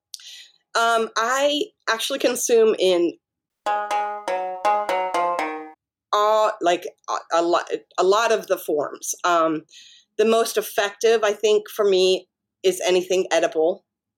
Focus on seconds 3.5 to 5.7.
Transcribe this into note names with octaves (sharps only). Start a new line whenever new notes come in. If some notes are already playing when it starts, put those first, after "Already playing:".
G#3
G#3
F#3
G#3
F#3
F3
D#3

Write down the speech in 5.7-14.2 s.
all like a, a lot a lot of the forms. Um, the most effective, I think, for me is anything edible